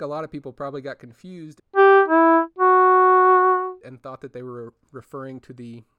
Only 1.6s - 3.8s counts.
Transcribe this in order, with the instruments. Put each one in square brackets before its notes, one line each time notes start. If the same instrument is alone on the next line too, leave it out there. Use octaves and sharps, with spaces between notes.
[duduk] G4
E4
F#4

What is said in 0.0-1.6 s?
a lot of people probably got confused